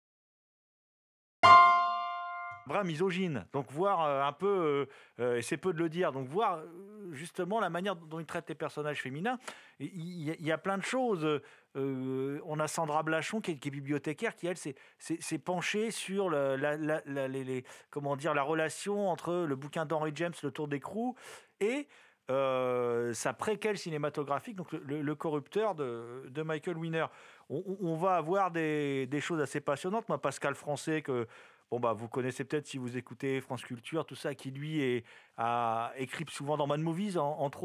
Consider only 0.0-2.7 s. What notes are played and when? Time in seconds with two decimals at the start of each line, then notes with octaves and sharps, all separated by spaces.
1.43 F5 C6 D6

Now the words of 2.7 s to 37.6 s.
brin misogyne. Donc voir euh, un peu, euh, euh, et c'est peu de le dire, donc voir justement la manière dont il traite les personnages féminins. Il y, a- plein de choses. On a Sandra Blachon qui est, bibliothécaire, qui elle s'est- penchée sur la, comment dire, la relation entre le bouquin d'Henry James, Le Tour d'écrou, et sa préquelle cinématographique, donc le, corrupteur de, Michael Winner. On va avoir des, des choses assez passionnantes. Moi, Pascal Français, que bon, bah, vous connaissez peut-être si vous écoutez France Culture, tout ça, qui lui est, a écrit souvent dans Mad Movies, en- entre